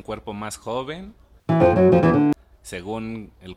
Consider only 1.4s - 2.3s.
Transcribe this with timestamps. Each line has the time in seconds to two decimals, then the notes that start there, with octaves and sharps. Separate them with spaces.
1.49 E3
1.60 F2 F3
1.76 F#2 F#3
1.92 F2 F3
2.03 E2 E3
2.14 D3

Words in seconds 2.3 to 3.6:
Según el